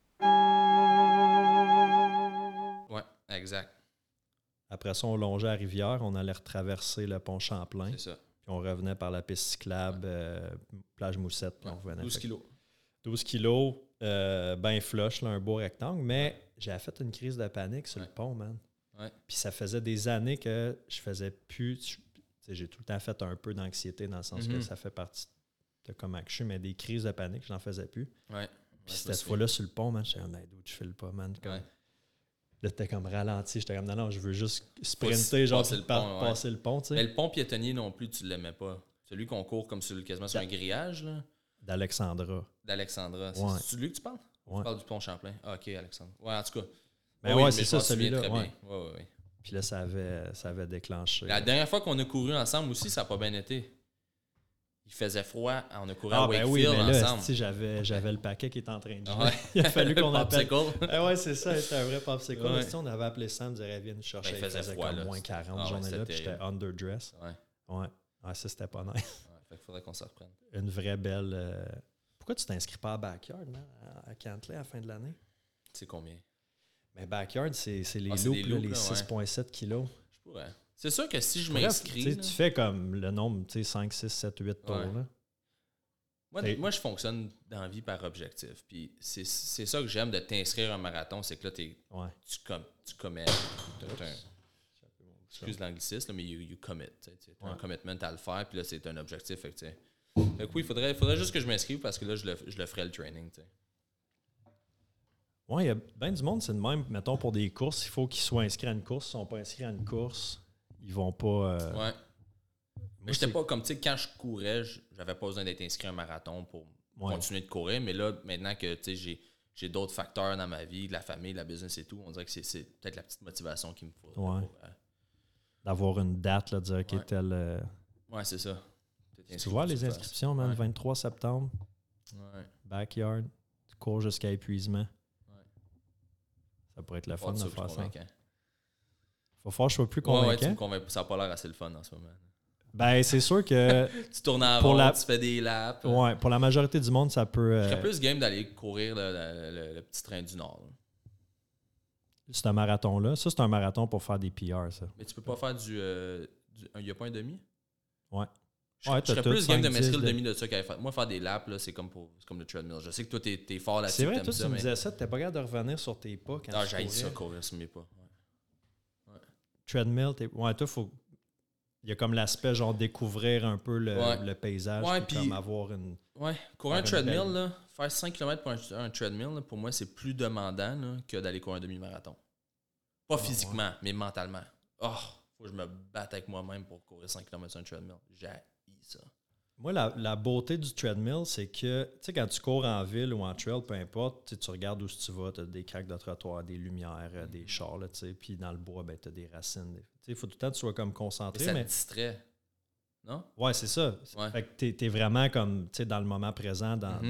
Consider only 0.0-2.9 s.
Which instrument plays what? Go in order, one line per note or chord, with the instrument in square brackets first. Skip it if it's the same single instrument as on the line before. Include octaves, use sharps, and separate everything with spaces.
[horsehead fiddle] G3 G#5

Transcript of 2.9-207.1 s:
Ouais, exact. Après ça, on longeait la rivière, on allait retraverser le pont Champlain. C'est ça. Puis on revenait par la piste cyclable, euh, plage Moussette, puis Ouais, on revenait. 12 Fait que kilos. 12 kilos, euh, ben flush, là, un beau rectangle. Mais j'ai fait une crise de panique sur le pont, man. Puis ça faisait des années que je faisais plus. je- tu J'ai tout le temps fait un peu d'anxiété dans le sens que Mhm. ça fait partie de comment que je suis, mais des crises de panique, je n'en faisais plus. Puis cette je fois-là, sur le pont, man, j'étais comme, hey, dude, je file pas, man? Comme. Là, t'es comme ralenti. J'étais comme, non, non, je veux juste sprinter, Passer genre, le pont, ouais. passer le pont, tu sais. Mais le pont piétonnier non plus, tu l'aimais pas. Celui qu'on court comme sur, quasiment sur un grillage, là, D'Alexandra. d'Alexandra. Ouais. C'est celui que tu parles? Ouais. Tu parles du pont Champlain. Ah, ok, Alexandre. Ouais, en tout cas. Ben Oui, ouais, mais c'est ça, celui-là. ouais. Ouais, ouais, ouais. Puis là, ça avait, ça avait déclenché. La dernière fois qu'on a couru ensemble aussi, ça n'a pas bien été. Il faisait froid, on a couru Ah, à ben Wakefield oui, mais là, ensemble. tu sais, j'avais, j'avais le paquet qui est en train de. Ouais. Il a fallu qu'on appelle. Ah ouais, c'est ça, c'était un vrai popsicle. Ouais. Si on avait appelé Sam, on dirait, viens nous chercher. Ben, il il faisait faisait froid, comme là. moins 40 Ah ouais, journée-là, c'était puis j'étais underdress. Ouais, ouais. Ouais. Ouais, ça, c'était pas nice. Fait qu'il faudrait qu'on se reprenne. Une vraie belle. euh, Pourquoi tu t'inscris pas à Backyard, man, à- Cantley à la fin de l'année? Tu sais combien? Mais Backyard, c'est, c'est les Ah, c'est loops, là, les là, ouais. 6,7 kilos. Je pourrais. C'est sûr que si je m'inscris. tu fais comme le nombre, tu sais, 5, 6, 7, 8 tours. Ouais. là. Moi, moi, je fonctionne dans la vie par objectif. Puis c'est c'est ça que j'aime de t'inscrire à un marathon, c'est que là, Ouais. tu, com tu commets. Excuse l'anglicisme, mais you, you commit. Tu as un Ouais. commitment à le faire, puis là, c'est un objectif. Fait que, que oui, il faudrait, faudrait juste que je m'inscrive parce que là, je le, je le ferai le training. Ouais, il y a bien du monde, c'est de même. Mettons, pour des courses, il faut qu'ils soient inscrits à une course. S'ils ne sont pas inscrits à une course, ils vont pas. euh, Ouais. Mais j'étais pas comme, tu sais, quand je courais, je- j'avais pas besoin d'être inscrit à un marathon pour Ouais. continuer de courir. Mais là, maintenant que, tu sais, j'ai, d'autres facteurs dans ma vie, la famille, la business et tout, on dirait que c'est, peut-être la petite motivation qu'il me faut. Ouais. euh, D'avoir une date, là, de dire, OK, tel. euh, ouais, c'est ça. Tu vois les inscriptions, man, Ouais. 23 septembre, backyard, tu cours jusqu'à épuisement. Ça pourrait être le fun de faire ça. convaincant. Faut falloir que je sois plus Ouais, ouais, convaincant. tu me convaincs. Ça n'a pas l'air assez le fun en ce moment. Ben, c'est sûr que Tu tournes en Pour rond, la- tu fais des laps. ouais, pour la majorité du monde, ça peut. Je serais euh, plus game d'aller courir le, le- le- le petit train du Nord. là. ce marathon-là. Ça, c'est un marathon pour faire des PR, ça. Mais tu peux pas faire du. euh, du- Il n'y a pas un demi? Ouais. Je, Ouais, je serais plus game de 5, m'inscrire 10 le de- demi de ça qu'à faire. Moi, faire des laps, là, c'est comme, pour- c'est comme le treadmill. Je sais que toi, t'es es fort là-dessus. C'est vrai, toi, ça, tu me disais ça, t'es pas capable de revenir sur tes pas quand Ah, tu j'ai ça, courir sur mes pas. Treadmill, t'es... Ouais, toi, faut... Il y a comme l'aspect, genre, découvrir un peu le, Ouais. le paysage, Ouais, puis comme avoir une... Ouais, courir un treadmill, là, faire 5 km pour un, un treadmill, là, pour moi, c'est plus demandant là, que d'aller courir un demi-marathon. Pas Ah, physiquement, mais mentalement. Oh, faut que je me batte avec moi-même pour courir 5 km sur un treadmill. J'ai ça. Moi, la, la beauté du treadmill, c'est que, tu sais, quand tu cours en ville ou en trail, peu importe, tu tu regardes où tu vas, tu as des craques de trottoir, des lumières, euh, Mm. des chars, là, tu sais, puis dans le bois, ben, tu as des racines. Tu il faut tout le temps que tu sois comme concentré, ça mais... te distrait. Non? Ouais, c'est ça. Ouais. Fait que t'es, t'es vraiment comme, tu sais, dans le moment présent dans, Mhm.